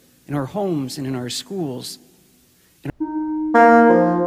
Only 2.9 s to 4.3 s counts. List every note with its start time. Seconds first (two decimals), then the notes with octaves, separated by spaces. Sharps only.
3.00 D#4
3.54 A#3
3.89 F3